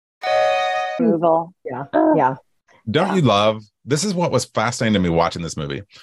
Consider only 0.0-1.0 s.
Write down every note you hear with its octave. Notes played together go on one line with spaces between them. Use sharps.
C#5 D#5 F#5